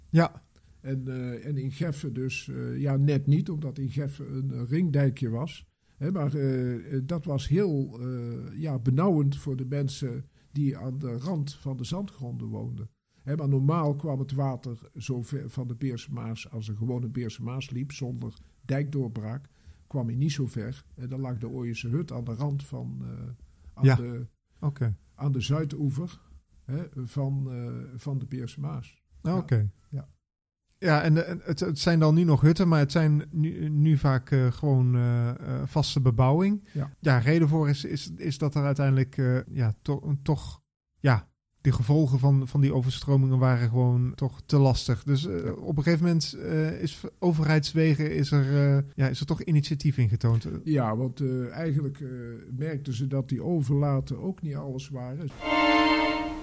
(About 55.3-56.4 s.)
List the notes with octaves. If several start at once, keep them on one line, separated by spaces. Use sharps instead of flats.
D4 D#4 A4 D#5 F5 C6